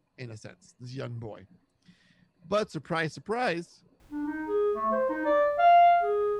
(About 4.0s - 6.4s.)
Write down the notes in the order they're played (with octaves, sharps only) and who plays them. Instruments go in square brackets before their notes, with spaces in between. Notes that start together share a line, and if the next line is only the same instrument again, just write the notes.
[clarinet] D4
D#4
G#4
A3
C5
D#4
D5
F5
G#4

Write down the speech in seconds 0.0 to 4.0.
in a sense, this young boy. But surprise, surprise,